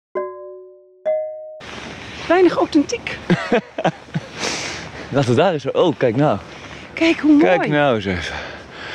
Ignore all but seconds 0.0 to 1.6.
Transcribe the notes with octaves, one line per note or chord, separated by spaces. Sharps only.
F#4 D5
D#5 F#5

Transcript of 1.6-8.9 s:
Weinig authentiek. Laten we daar eens... Oh, kijk nou. Kijk hoe mooi. Kijk nou eens even.